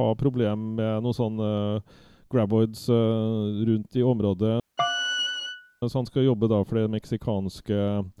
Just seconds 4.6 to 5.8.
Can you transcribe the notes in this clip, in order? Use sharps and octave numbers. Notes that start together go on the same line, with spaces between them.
F5 D6 F#6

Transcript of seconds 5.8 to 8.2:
Så han skal jobbe da for det meksikanske